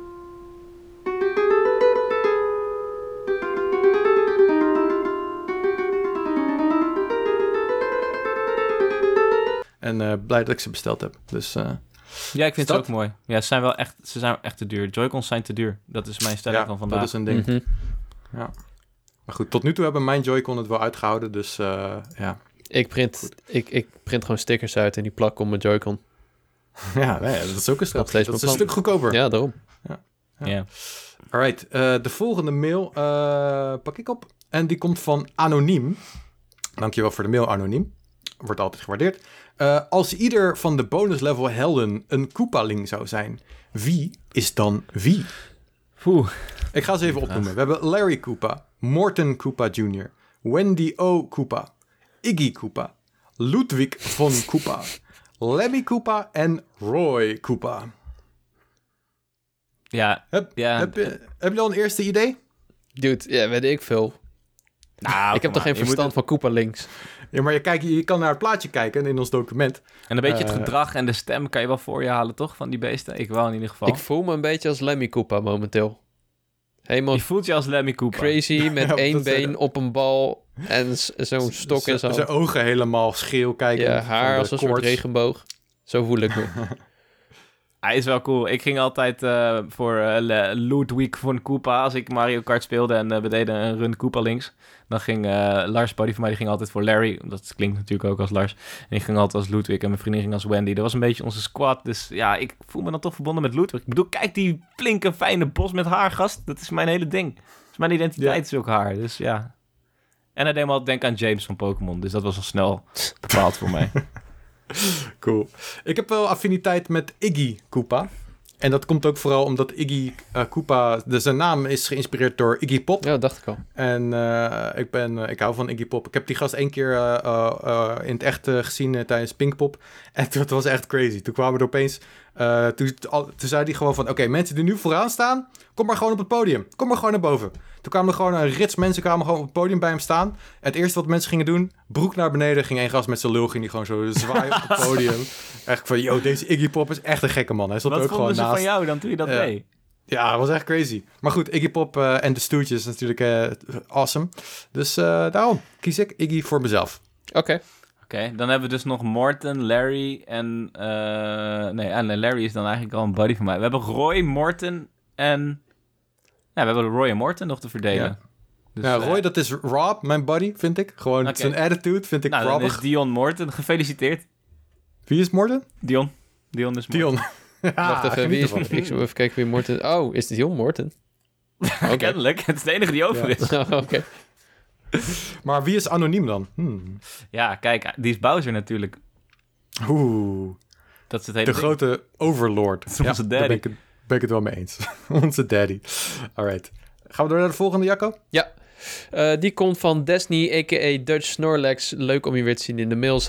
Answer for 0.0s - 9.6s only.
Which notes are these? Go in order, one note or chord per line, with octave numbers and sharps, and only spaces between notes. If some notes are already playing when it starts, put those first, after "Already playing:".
Already playing: F4
F#4
G4
G#4
A4
B4
B4
B4
A4
G#4
G4
F4
F4
F#4
G4
G#4
A4
G#4
G4
G4
D#4
F4
E4
F4
F4
F#4
G4
F#4
F#4
F4
E4
D#4
C#4
D4
D#4
E4
F4
G4
A#4
G#4
G#4
A4
B4
C5
B4
C5
C5
A4
A4
A#4
A4
G#4
G4
G#4
G#4
A4
A#4
B4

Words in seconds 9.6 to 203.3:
En eh, blij dat ik ze besteld heb. Dus eh, Ja, ik vind dat- het ook mooi. Ja, ze zijn wel echt, ze zijn echt te duur. Joy-Cons zijn te duur. Dat is mijn stelling ja, van vandaag. dat is een ding. Mhm. Maar goed, tot nu toe hebben mijn Joy-Con het wel uitgehouden. Dus eh, ja. Ik, print, ik, ik print gewoon stickers uit en die plak op mijn Joy-Con. ja, nee, dat is ook een stap. Dat is een stuk goedkoper. Ja, daarom. Ja. Alright, eh, de volgende mail eh, pak ik op. En die komt van Anoniem. Dankjewel voor de mail, Anoniem. Wordt altijd gewaardeerd. Eh, als ieder van de bonus level helden een Koopaling zou zijn, wie is dan wie? Oeh. Ik ga ze even opnoemen. We hebben Larry Koopa, Morton Koopa Jr., Wendy O. Koopa, Iggy Koopa, Ludwig von Koopa, Lemmy Koopa en Roy Koopa. Ja, Heb, Ja. heb, je, heb je al een eerste idee? Dude, ja, weet ik veel. nou, ik heb toch geen verstand van Koopa Links. Ja, maar je, kijk, je kan naar het plaatje kijken in ons document. En een beetje het Eh, gedrag en de stem kan je wel voor je halen, toch? Van die beesten. Ik wel in ieder geval. Ik voel me een beetje als Lemmy Koopa momenteel. Helemaal Je voelt je als Lemmy Cooper. crazy met Ja, één been zeggen. op een bal en zo'n stok in Z- zijn ogen helemaal scheel kijken. Ja, haar als een soort regenboog. Zo voel ik me. Hij is wel cool. Ik ging altijd eh, voor eh, Le- Ludwig van Koopa als ik Mario Kart speelde en eh, we deden een run Koopa links. Dan ging eh, Lars, buddy van mij, die ging altijd voor Larry. Dat klinkt natuurlijk ook als Lars. En ik ging altijd als Ludwig en mijn vriendin ging als Wendy. Dat was een beetje onze squad. Dus ja, ik voel me dan toch verbonden met Ludwig. Ik bedoel, kijk die flinke, fijne bos met haar, gast. Dat is mijn hele ding. Is mijn identiteit, is ook haar. Dus ja. En hij deed me altijd denken aan James van Pokémon. Dus dat was al snel bepaald voor mij. Cool. Ik heb wel affiniteit met Iggy Koopa. En dat komt ook vooral omdat Iggy eh, Koopa... De, zijn naam is geïnspireerd door Iggy Pop. Ja, dat dacht ik al. En eh, ik, ben, eh, ik hou van Iggy Pop. Ik heb die gast één keer eh, eh, eh, in het echt gezien tijdens Pinkpop. En dat was echt crazy. Toen kwamen er opeens... eh, toen, al- toen zei hij gewoon van... Oké, mensen die nu vooraan staan... Kom maar gewoon op het podium. Kom maar gewoon naar boven. Toen kwamen er gewoon een rits mensen kwamen gewoon op het podium bij hem staan. En het eerste wat mensen gingen doen... Broek naar beneden. Ging één gast met zijn lul. Ging die gewoon zo zwaaien op het podium. Echt van, yo, deze Iggy Pop is echt een gekke man. Hij stond Wat ook gewoon vonden ze naast. van jou dan toen je dat deed? Ja, dat was echt crazy. Maar goed, Iggy Pop eh, en de Stooges is natuurlijk eh, awesome. Dus eh, daarom kies ik Iggy voor mezelf. Oké. Oké, dan hebben we dus nog Morton, Larry en... eh, nee, en Larry is dan eigenlijk al een buddy van mij. We hebben Roy, Morton en... Ja, we hebben Roy en Morton nog te verdelen. Ja. Dus, nou, eh, Roy, dat is Rob, mijn buddy, vind ik. Gewoon Oké. zijn attitude vind ik nou, Robbig. is Dion Morton. Gefeliciteerd, Wie is Morten? Dion. Dion is Morton. Dion. Wacht even, wie is... Ik zal even kijken wie Morten... Oh, is het Jon Morten? Oké. Kennelijk, het is de enige die over Ja. is. Oké. Maar wie is anoniem dan? Hmm. Ja, kijk, die is Bowser natuurlijk. Oeh, Dat is het hele de ding. grote overlord. Dat is onze daar daddy. ben ik, het, ben ik het wel mee eens. onze daddy. Alright. Gaan we door naar de volgende, Jacco? Ja. Eh, die komt van Desny, a.k.a. Dutch Snorlax. Leuk om je weer te zien in de mails.